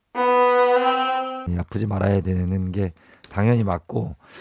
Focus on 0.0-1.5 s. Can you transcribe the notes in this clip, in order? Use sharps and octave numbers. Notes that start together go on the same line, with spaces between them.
B3
C4